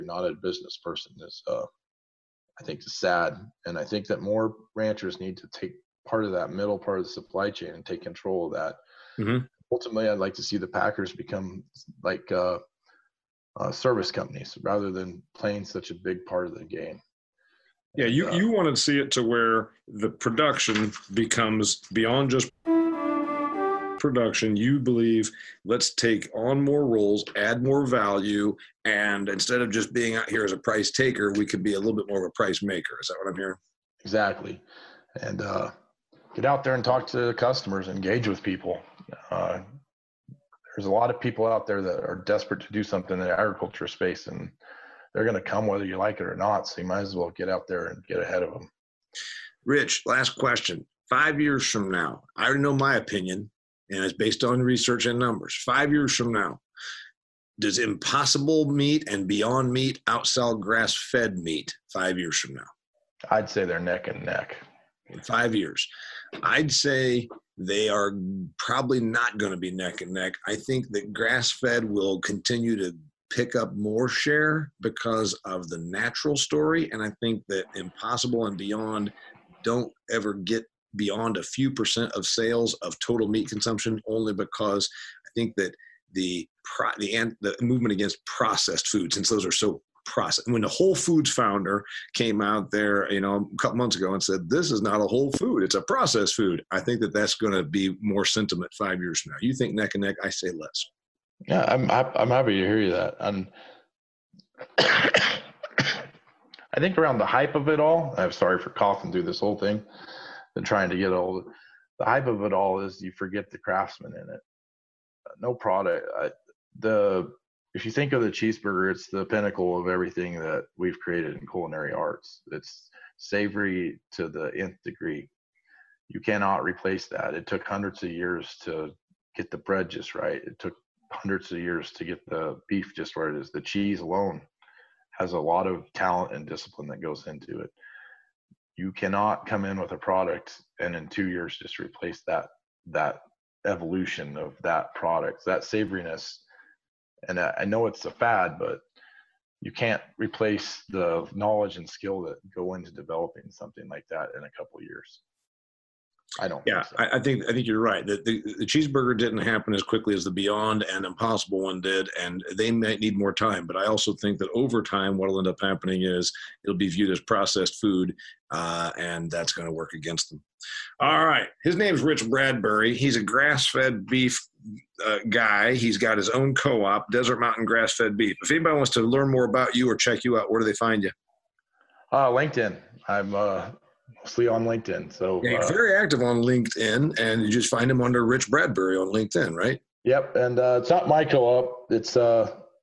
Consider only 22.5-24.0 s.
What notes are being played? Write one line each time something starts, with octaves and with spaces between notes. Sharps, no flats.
E4
D4
D4
G4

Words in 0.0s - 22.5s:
not a business person is uh, i think is sad and i think that more ranchers need to take part of that middle part of the supply chain and take control of that mm-hmm ultimately, I'd like to see the Packers become like uh, uh, service companies rather than playing such a big part of the game. Yeah, you, uh, you want to see it to where the production becomes beyond just